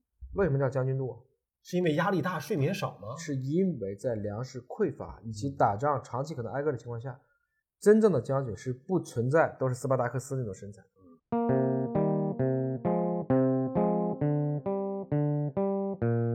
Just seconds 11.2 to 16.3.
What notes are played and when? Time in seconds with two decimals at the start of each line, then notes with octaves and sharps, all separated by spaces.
11.32 A#3
11.49 C3
11.95 D#3 G3
12.39 C3
12.85 F3 G#3
13.30 C3 C4
13.75 F3 G#3
14.21 D3
14.66 G3
15.12 D3
15.57 G3
16.02 A#2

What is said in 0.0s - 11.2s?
为什么叫将军肚？是因为压力大、睡眠少吗？是因为在粮食匮乏以及打仗长期可能挨饿的情况下，真正的将军是不存在都是斯巴达克斯那种身材，嗯，